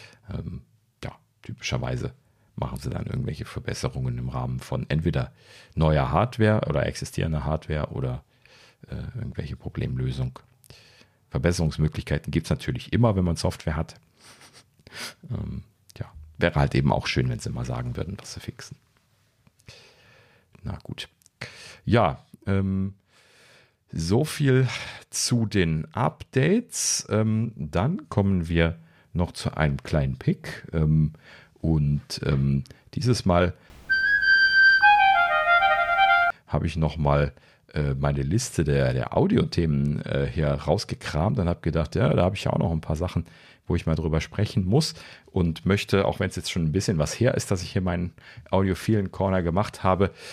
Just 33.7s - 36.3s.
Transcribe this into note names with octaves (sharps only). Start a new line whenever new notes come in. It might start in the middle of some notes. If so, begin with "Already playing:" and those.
G6
G#6
G6
G#5
G5
F5
D#5
F5
G5
D#5
F5
F5
G5
F5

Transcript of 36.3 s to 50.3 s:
habe ich noch mal äh, meine Liste der, der Audiothemen äh, hier rausgekramt und habe gedacht, ja, da habe ich ja auch noch ein paar Sachen, wo ich mal drüber sprechen muss und möchte, auch wenn es jetzt schon ein bisschen was her ist, dass ich hier meinen audiophilen Corner gemacht habe,